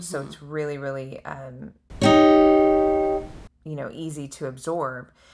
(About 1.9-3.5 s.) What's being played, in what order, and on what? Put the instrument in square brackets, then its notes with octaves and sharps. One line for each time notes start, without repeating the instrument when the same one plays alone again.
[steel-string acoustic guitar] D#4 G4 C#5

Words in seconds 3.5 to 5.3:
you know easy to absorb.